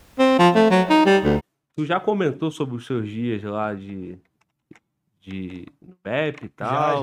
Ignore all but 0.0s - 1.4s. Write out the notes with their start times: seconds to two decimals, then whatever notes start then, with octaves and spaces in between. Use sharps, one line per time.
0.19 C4
0.39 F3
0.55 A3
0.70 F#3
0.90 D#4
1.05 G3
1.24 D2